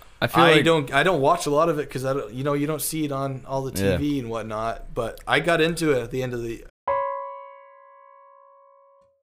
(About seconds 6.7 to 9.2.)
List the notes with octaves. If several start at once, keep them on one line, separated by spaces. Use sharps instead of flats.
C#5 B5 C6